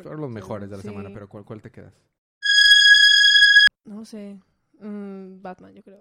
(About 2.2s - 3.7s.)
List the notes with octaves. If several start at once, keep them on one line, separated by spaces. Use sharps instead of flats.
G#6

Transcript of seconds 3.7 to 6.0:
No sé. Mm, Batman, yo creo.